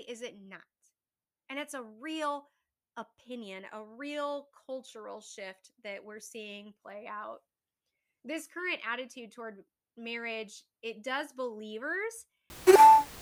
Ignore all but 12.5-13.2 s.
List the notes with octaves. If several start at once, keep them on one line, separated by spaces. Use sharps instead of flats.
F#4
G4
A5